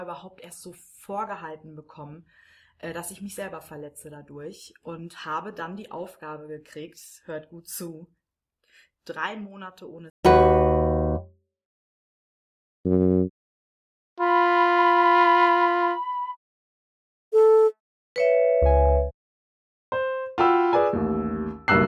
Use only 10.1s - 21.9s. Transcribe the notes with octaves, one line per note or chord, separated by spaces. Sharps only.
D#2 F#4 B4
F#2
F4 B5
A4
B4 C#5 E5
C#2 G#5
C5
F4 F#4 G5 B5 E6
G#4 B4 D5 G#5
A1 D#2
F#1 B1 G2 E6 F#6 C7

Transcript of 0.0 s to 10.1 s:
überhaupt erst so vorgehalten bekommen, dass ich mich selber verletze dadurch und habe dann die Aufgabe gekriegt, hört gut zu, drei Monate ohne